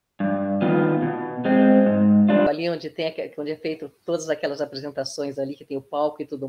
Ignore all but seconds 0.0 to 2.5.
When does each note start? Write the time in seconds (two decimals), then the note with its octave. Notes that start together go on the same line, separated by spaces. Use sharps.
0.20 G2
0.62 D#3 B3 F4
1.02 B2
1.45 G#3 C4
1.86 G#2
2.29 G3 D4 F4